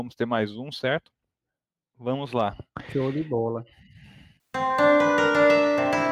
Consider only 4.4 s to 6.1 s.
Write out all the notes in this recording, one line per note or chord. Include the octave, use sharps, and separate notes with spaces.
C4
D4
B4
A#4
D4
E5
C3
E4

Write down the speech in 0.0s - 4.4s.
Vamos ter mais um, certo? Vamos lá. Show de bola.